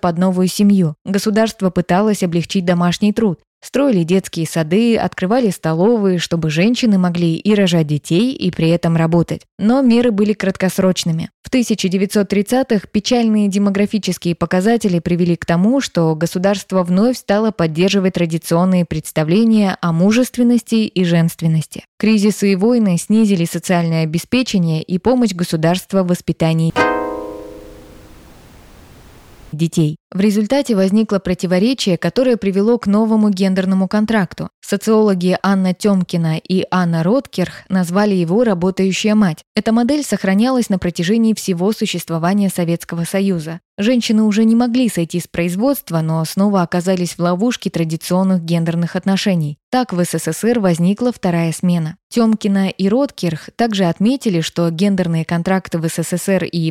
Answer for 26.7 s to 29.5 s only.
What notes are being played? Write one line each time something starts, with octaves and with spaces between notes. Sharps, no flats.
B3 D#4 E4 G#4 C5